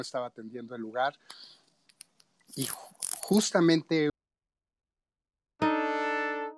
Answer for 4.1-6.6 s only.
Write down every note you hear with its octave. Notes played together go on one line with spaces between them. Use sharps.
D4 D#4 A4